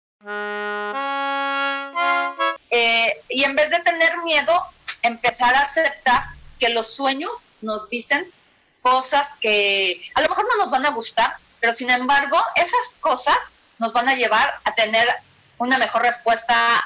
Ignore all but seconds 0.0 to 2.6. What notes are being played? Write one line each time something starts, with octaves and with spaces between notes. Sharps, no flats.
G#3
C#4
C#4 F4 C6
E4 C#5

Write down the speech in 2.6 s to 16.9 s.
eh, y en vez de tener miedo, empezar a aceptar que los sueños nos dicen cosas que a lo mejor no nos van a gustar, pero sin embargo, esas cosas nos van a llevar a tener una mejor respuesta